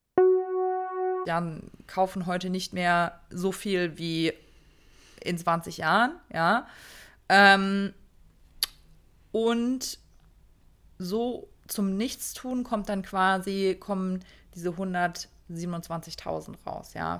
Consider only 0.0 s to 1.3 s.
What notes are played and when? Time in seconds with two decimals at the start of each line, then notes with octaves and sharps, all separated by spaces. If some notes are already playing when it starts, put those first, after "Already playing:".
0.18 F#4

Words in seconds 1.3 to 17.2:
Jahren kaufen heute nicht mehr so viel wie in 20 Jahren, ja. Ähm, und so zum Nichtstun kommt dann quasi, kommen diese 127.000 raus, ja,